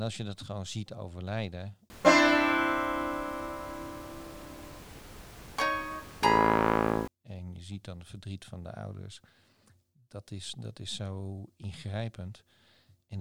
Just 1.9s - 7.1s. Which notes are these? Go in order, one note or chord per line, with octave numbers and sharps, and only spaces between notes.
C4 D4 E4
D#4 C#5 C#6
A1 G#4 A#5 B5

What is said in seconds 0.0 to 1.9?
als je dat gewoon ziet overlijden